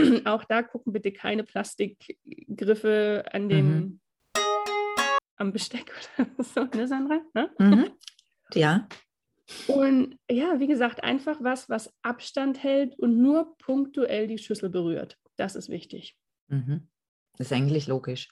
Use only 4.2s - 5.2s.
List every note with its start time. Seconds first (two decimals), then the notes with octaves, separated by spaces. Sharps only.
4.35 G#4 D#5
4.66 G#4
4.97 C#4 C#5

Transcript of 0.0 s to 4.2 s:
auch da gucken bitte keine Plastikgriffe an den, mhm.